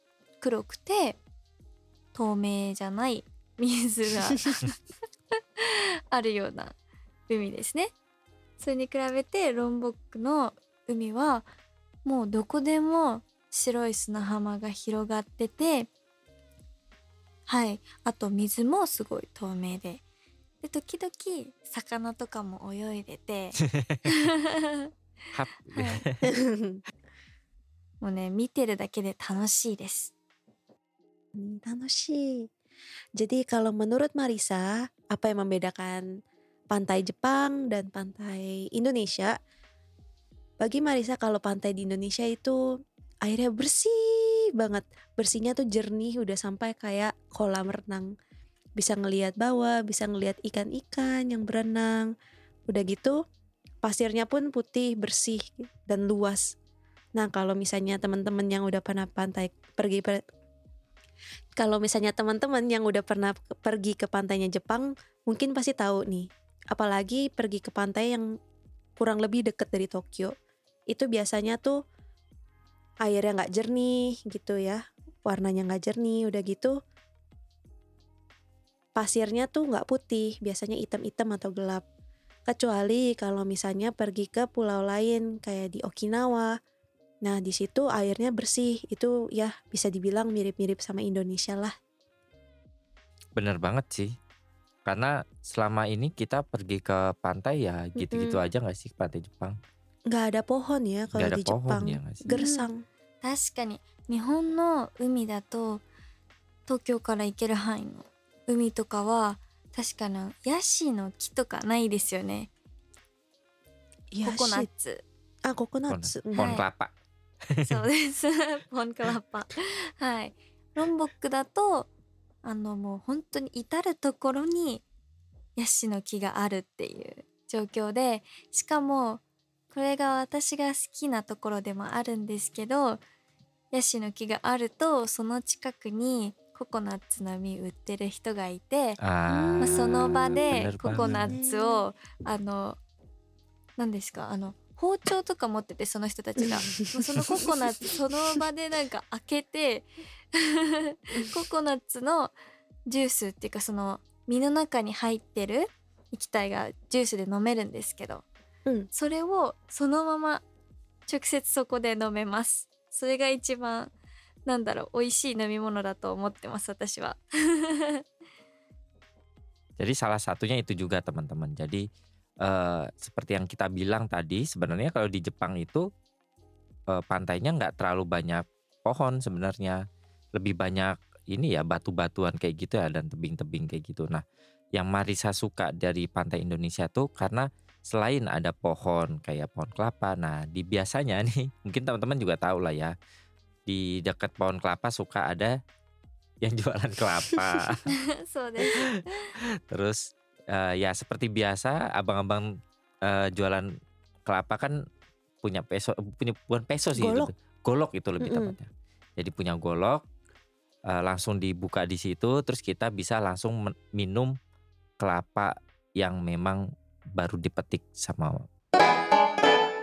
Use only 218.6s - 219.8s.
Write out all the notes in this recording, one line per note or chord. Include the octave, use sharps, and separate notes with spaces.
F#4
E3 G#3 B3 E4 G#4
G#3 D4
G#4
E3 B3 D4 A4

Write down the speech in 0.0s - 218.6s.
黒くて透明じゃない水があるような海ですね。それに比べてロンボックの海はもうどこでも白い砂浜が広がっててはいあと水もすごい透明でで時々魚とかも泳いでて.はいもうね見てるだけで楽しいです。Nih, Tanoshi. Jadi kalau menurut Marisa, apa yang membedakan pantai Jepang dan pantai Indonesia? Bagi Marisa kalau pantai di Indonesia itu airnya bersih bersih banget. Bersihnya tuh jernih udah sampai kayak kolam renang. Bisa ngelihat bawah, bisa ngelihat ikan-ikan yang berenang. Udah gitu pasirnya pun putih, bersih dan luas. Nah, kalau misalnya teman-teman yang udah pernah pantai pergi per, kalau misalnya teman-teman yang udah pernah pergi ke pantainya Jepang, mungkin pasti tahu nih. Apalagi pergi ke pantai yang kurang lebih deket dari Tokyo. Itu biasanya tuh airnya nggak jernih gitu ya. Warnanya nggak jernih, udah gitu pasirnya tuh nggak putih, biasanya hitam-hitam atau gelap. Kecuali kalau misalnya pergi ke pulau lain kayak di Okinawa. Nah, di situ airnya bersih. Itu ya bisa dibilang mirip-mirip sama Indonesia lah. Bener banget sih. Karena selama ini kita pergi ke pantai ya gitu-gitu aja nggak sih ke pantai Jepang? Nggak ada pohon ya kalau Nggak ada di pohon Jepang. ya nggak sih? Gersang. 確かに日本の海だと東京から行ける範囲の海とかは確かなヤシの木とかないですよねココナッツ あ、ココナッ Pohon, ツ。うん pohon はい kelapa. そうです。ポンクラッパ。はい。ロンボックだとあのもう本当に至る所にヤシの木があるっていう状況でしかもこれが私が好きなところでもあるんですけど ヤシの木があるとその近くにココナッツの実売ってる人がいて、Ah, まあ、その場でココナ.ッツをあの 何ですか？あの包丁とか持っててその人たちが。そのココナッツ その場でなんか開けてココナッツのジュースっていうかその実の中に入ってる液体がジュースで飲めるんですけど、うん。それをそのまま直接そこで飲めます。それが一番なんだろう美味しい飲み物だと思ってます私は。Jadi salah satunya itu juga teman-teman. Jadi uh, seperti yang kita bilang tadi sebenarnya kalau di Jepang itu uh, pantainya nggak terlalu banyak pohon sebenarnya lebih banyak ini ya batu-batuan kayak gitu ya dan tebing-tebing kayak gitu. Nah, yang Marisa suka dari pantai Indonesia tuh karena selain ada pohon kayak pohon kelapa, nah di biasanya nih mungkin teman-teman juga tahu lah ya di dekat pohon kelapa suka ada yang jualan kelapa. Terus eh, ya seperti biasa abang-abang eh, jualan kelapa kan punya peso punya bukan peso sih Golok. itu. Golok itu lebih Mm-mm. tepatnya. Jadi punya golok eh, langsung dibuka di situ terus kita bisa langsung men- minum kelapa yang memang baru dipetik sama